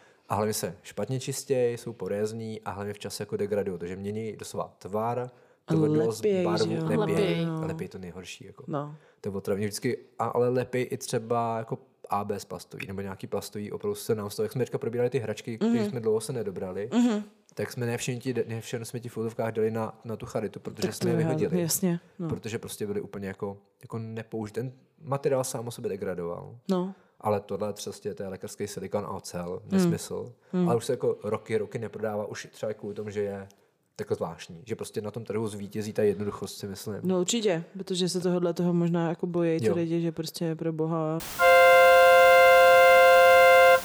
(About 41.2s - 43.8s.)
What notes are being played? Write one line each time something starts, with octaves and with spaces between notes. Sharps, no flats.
C5 F5